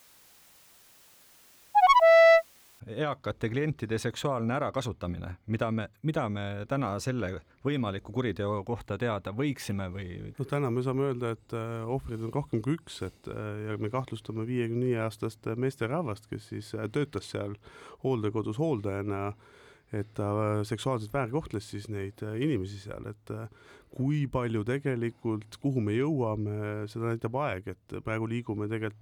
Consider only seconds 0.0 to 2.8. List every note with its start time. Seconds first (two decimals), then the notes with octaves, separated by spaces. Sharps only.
1.75 G#5
1.81 F#5
1.88 C#6
1.94 B5
2.01 E5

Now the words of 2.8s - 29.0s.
eakate klientide seksuaalne ärakasutamine, mida me, mida me täna selle võimaliku kuriteo kohta teada võiksime või? no täna me saame öelda, et äh, ohvreid on rohkem kui üks, et äh, ja me kahtlustame viiekümne viie aastast meesterahvast, kes siis äh, töötas seal hooldekodus hooldajana et ta seksuaalselt väärkohtles siis neid inimesi seal, et kui palju tegelikult, kuhu me jõuame, seda näitab aeg, et praegu liigume tegelikult